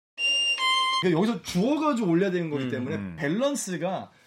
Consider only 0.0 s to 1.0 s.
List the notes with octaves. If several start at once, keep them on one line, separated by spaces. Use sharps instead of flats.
F7
C6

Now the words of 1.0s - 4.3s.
그러니까 여기서 주워가지고 올려야 되는 거기 음, 때문에 음. 밸런스가